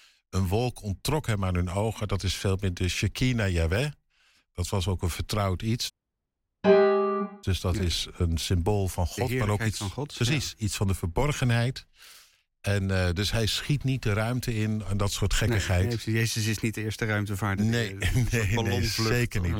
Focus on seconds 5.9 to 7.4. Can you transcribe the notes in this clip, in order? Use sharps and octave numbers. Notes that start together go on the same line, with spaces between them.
G#3 G4 G#5